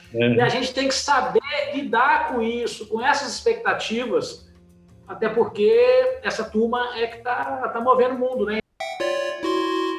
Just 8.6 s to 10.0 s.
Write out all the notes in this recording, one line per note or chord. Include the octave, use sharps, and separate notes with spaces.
E5 F#5 G5
F4 C#5 D5
E4 F#4 C6